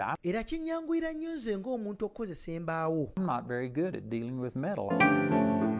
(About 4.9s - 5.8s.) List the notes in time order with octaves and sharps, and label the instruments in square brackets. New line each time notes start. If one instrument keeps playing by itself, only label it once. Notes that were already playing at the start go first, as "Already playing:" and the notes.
Already playing: [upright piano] F3 A3 C#4 [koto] B3 F4
[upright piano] D3 [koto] G4
[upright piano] F3 A3 C#4
A2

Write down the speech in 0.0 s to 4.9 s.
I'm era kinyanguyira nnyo nze ng'omuntu okukozesa embaawo not very good at dealing with metal.